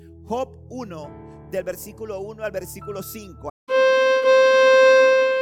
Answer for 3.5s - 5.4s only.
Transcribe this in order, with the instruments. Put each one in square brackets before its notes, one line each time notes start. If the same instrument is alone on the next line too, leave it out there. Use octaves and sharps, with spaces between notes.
[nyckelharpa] C5
C5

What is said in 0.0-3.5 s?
Job 1 del versículo 1 al versículo 5.